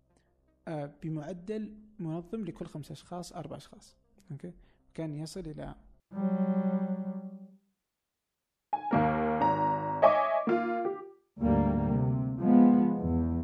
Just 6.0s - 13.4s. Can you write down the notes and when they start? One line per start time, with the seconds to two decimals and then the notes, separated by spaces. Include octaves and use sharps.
6.13 F#3 G3
8.73 G#5
8.91 D#2 A#3 A#4
9.40 G#1 A#5
10.02 C#5 D#5 E5 G#5 C#6 D6
10.47 A#3 F4
10.85 G4
11.39 D2 G#2 G3 A#3
11.88 C3
12.40 F3 G#3 B3
12.98 E2